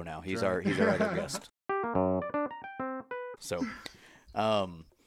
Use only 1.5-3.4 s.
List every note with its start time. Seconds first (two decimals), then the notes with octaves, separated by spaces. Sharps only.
1.69 G4
1.84 A#3
1.95 F#2
2.22 D5
2.34 D4
2.51 A#5
2.64 G5
2.80 C4
3.11 B4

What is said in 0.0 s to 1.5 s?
now. He's our he's our other guest.